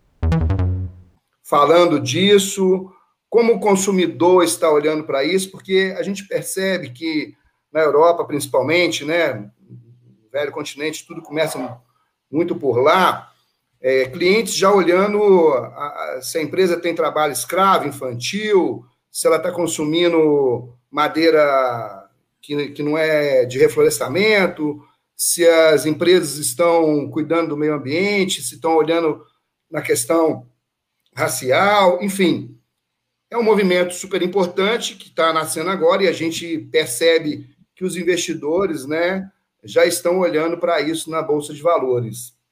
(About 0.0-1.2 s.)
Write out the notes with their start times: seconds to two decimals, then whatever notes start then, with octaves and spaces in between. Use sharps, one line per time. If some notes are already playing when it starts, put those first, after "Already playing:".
0.23 E2
0.32 E3
0.41 E2
0.50 G2
0.59 F#2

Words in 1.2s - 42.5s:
falando disso, como o consumidor está olhando para isso, porque a gente percebe que na Europa, principalmente, né, velho continente, tudo começa muito por lá, é, clientes já olhando a, a, se a empresa tem trabalho escravo, infantil, se ela está consumindo madeira que, que não é de reflorestamento, se as empresas estão cuidando do meio ambiente, se estão olhando na questão racial, enfim. É um movimento super importante que está nascendo agora e a gente percebe que os investidores né, já estão olhando para isso na Bolsa de Valores.